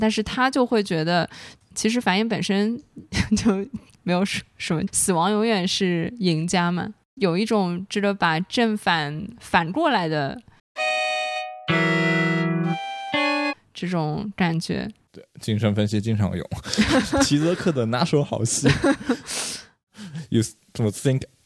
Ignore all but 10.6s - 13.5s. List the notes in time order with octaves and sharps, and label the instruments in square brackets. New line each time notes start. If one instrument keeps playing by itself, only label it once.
[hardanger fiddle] D#5 F#5
[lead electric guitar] E3 F#3 [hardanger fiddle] A#4 E5
[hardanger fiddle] G5
[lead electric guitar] D4 [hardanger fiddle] C#5 G#5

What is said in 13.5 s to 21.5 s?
这种感觉。对，精神分析经常用齐 泽克的拿手好戏。You think